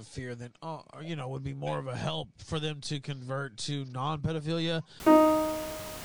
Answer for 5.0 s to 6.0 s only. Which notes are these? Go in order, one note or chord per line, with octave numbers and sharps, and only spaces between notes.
D#4